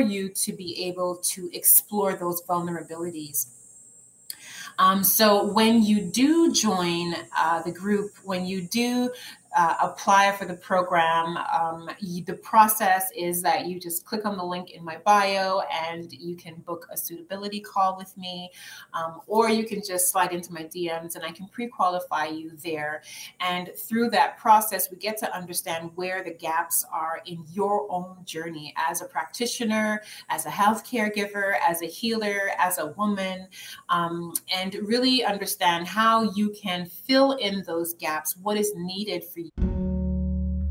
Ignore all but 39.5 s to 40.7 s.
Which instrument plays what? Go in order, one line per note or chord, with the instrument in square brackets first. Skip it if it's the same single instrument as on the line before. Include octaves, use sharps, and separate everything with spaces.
[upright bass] D2 F#3